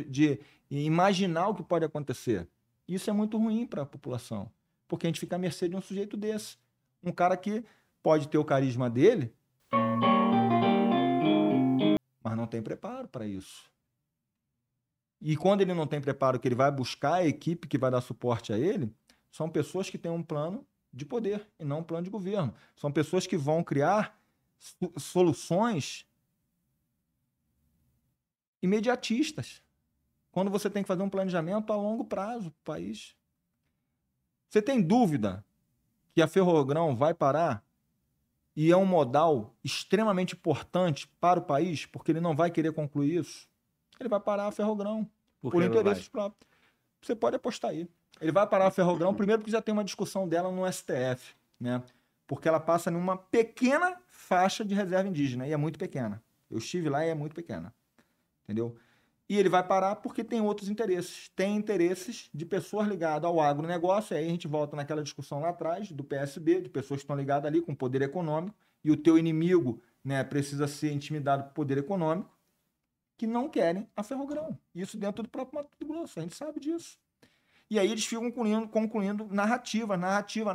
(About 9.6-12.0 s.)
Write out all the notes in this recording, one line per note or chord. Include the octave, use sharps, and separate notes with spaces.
A#2 C#5
G3 A#3 C#5
A#2 G4
F4
G3 A#3 G4
C3 F4
D#3 G#3
C3
D#3 G#3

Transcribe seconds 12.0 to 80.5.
mas não tem preparo para isso. E quando ele não tem preparo, que ele vai buscar a equipe que vai dar suporte a ele, são pessoas que têm um plano de poder e não um plano de governo. São pessoas que vão criar soluções imediatistas. Quando você tem que fazer um planejamento a longo prazo para o país. Você tem dúvida que a Ferrogrão vai parar e é um modal extremamente importante para o país, porque ele não vai querer concluir isso, ele vai parar a Ferrogrão por, por interesses próprios. Você pode apostar aí. Ele vai parar a Ferrogrão, primeiro porque já tem uma discussão dela no STF, né? Porque ela passa numa pequena faixa de reserva indígena, e é muito pequena. Eu estive lá e é muito pequena. Entendeu? E ele vai parar porque tem outros interesses. Tem interesses de pessoas ligadas ao agronegócio, aí a gente volta naquela discussão lá atrás do PSB, de pessoas que estão ligadas ali com poder econômico, e o teu inimigo né, precisa ser intimidado por poder econômico, que não querem a ferrogrão. Isso dentro do próprio Mato Grosso, a gente sabe disso. E aí eles ficam concluindo, concluindo narrativa, narrativa,